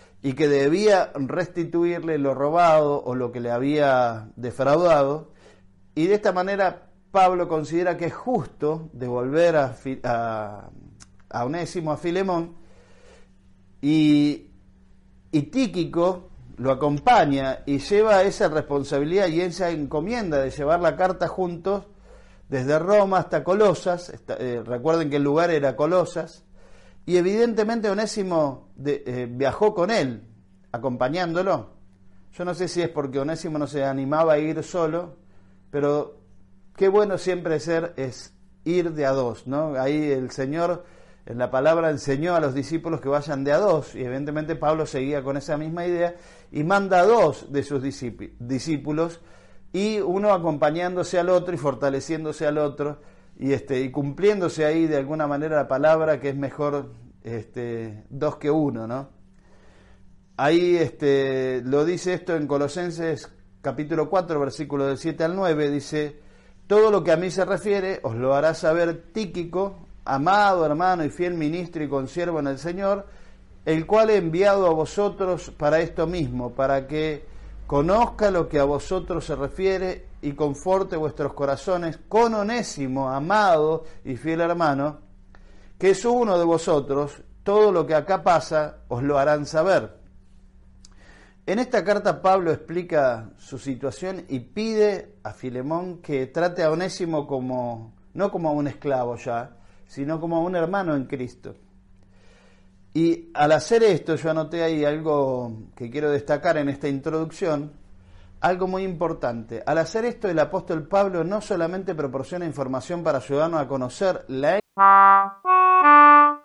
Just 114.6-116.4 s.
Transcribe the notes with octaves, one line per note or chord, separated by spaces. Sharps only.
G3
F#4
D4